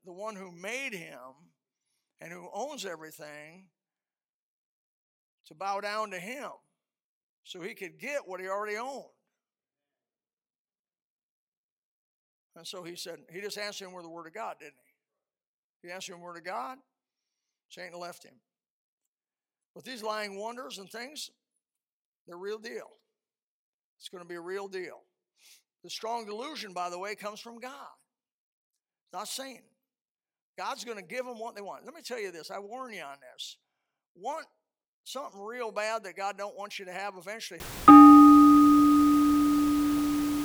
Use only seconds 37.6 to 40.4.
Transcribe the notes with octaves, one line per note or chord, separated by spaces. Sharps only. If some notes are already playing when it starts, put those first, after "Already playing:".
D4 D#6